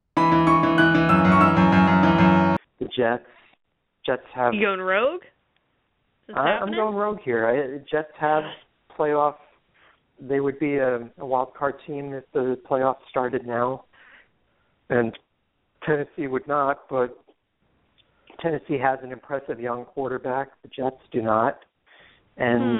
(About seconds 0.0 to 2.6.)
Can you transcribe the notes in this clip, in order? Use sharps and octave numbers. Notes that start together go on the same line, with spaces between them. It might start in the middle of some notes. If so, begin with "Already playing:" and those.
E3 B5
E3
E3 C#6
E3
E3 F#6
E3
F#2 E6
F#2
C#6
E3 E6
F#2
F#2
F#2
E3
F#2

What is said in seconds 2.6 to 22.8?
the Jets. Jets have. You going rogue? I, I'm going rogue here. I, Jets have playoff. They would be a, a wild card team if the playoffs started now, and Tennessee would not. But Tennessee has an impressive young quarterback. The Jets do not, and